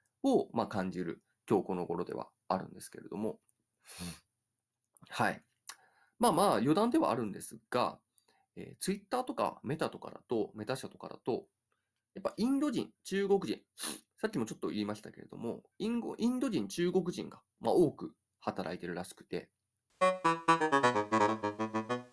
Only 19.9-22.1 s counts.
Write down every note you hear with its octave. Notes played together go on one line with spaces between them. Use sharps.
F#3
E3
E3
D#3
C#3
B2
G#2
A2
G#2
A2
G#2
A2
A2
B2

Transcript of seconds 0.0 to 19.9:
を、まあ、感じる今日この頃ではあるんですけれども、はい。まあまあ余談ではあるんですが、えー、ツイッターとかメタとかだと、メタ社とかだと、やっぱインド人、中国人、さっきもちょっと言いましたけれども、インインド人、中国人が、まあ、多く働いてるらしくて、